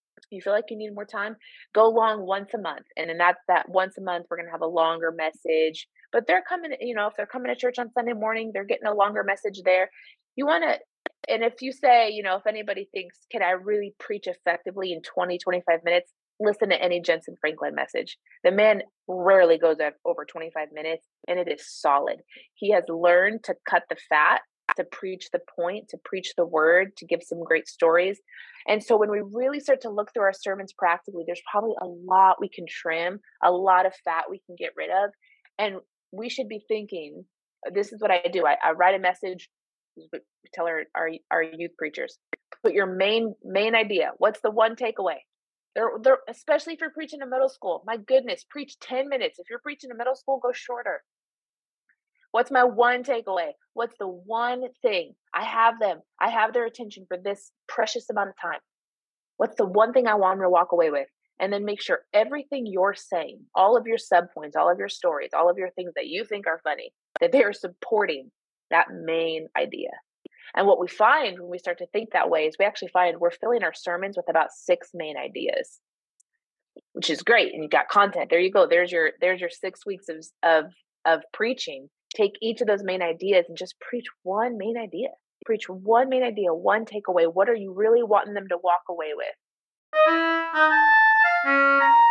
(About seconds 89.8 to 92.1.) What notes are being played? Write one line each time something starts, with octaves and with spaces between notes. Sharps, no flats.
D#5
E4
D#4
A5
F5
C#4
A#5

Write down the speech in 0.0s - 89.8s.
you feel like you need more time go long once a month and then that's that once a month we're going to have a longer message. But they're coming you know if they're coming to church on sunday morning they're getting a longer message there. You want to and if you say you know if anybody thinks can i really preach effectively in 20 25 minutes listen to any jentezen franklin message the man rarely goes over 25 minutes and it is solid he has learned to cut the fat to preach the point, to preach the word, to give some great stories. And so when we really start to look through our sermons practically, there's probably a lot we can trim, a lot of fat we can get rid of. And we should be thinking, this is what I do. I, I write a message, tell our, our, our youth preachers, put your main main idea. What's the one takeaway? They're, they're, especially if you're preaching to middle school. My goodness, preach 10 minutes. If you're preaching to middle school, go shorter. What's my one takeaway? What's the one thing? I have them. I have their attention for this precious amount of time. What's the one thing I want them to walk away with? And then make sure everything you're saying, all of your subpoints, all of your stories, all of your things that you think are funny, that they are supporting that main idea. And what we find when we start to think that way is we actually find we're filling our sermons with about six main ideas, which is great. And you've got content. There you go. There's your there's your six weeks of of of preaching take each of those main ideas and just preach one main idea. Preach one main idea, one takeaway. What are you really wanting them to walk away with?